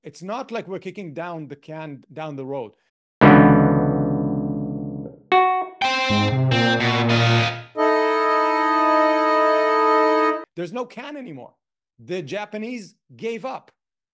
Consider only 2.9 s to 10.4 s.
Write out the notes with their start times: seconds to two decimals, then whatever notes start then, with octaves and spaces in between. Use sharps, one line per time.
3.21 C#2 B2 D3 E3 B3
5.32 F#4
5.82 C5 G5
6.10 G#2
6.32 C3
6.52 A#2 C4
6.80 B2
7.09 F4 D#5
7.77 D#4 E4 A4 D#5